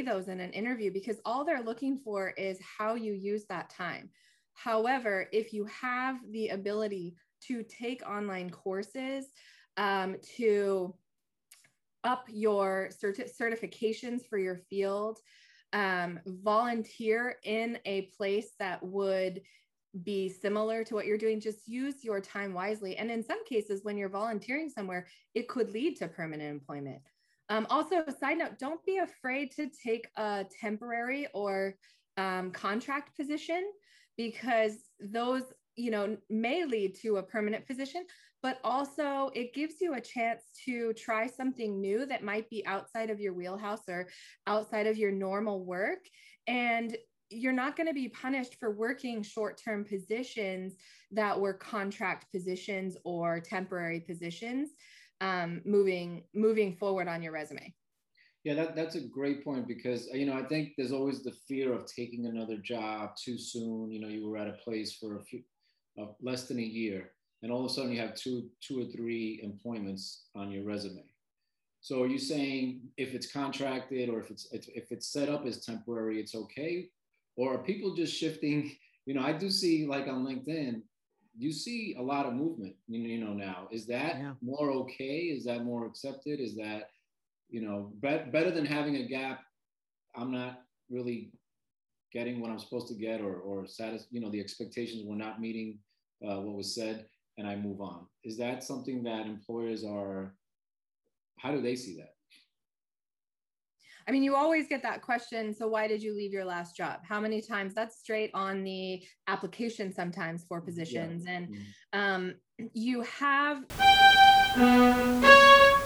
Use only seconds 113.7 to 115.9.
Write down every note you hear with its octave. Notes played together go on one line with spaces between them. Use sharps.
G5
B3
C#5